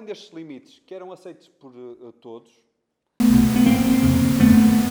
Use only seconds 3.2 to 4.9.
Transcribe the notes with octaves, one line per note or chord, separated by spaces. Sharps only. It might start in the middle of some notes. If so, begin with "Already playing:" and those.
Already playing: A3 B3
C2 B2
B3
A#1 G#2 A#3 C4
F1 F2 C#3
G1 F#2 D3 A3 B3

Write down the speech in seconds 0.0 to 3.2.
destes limites, que eram aceitos por uh, todos,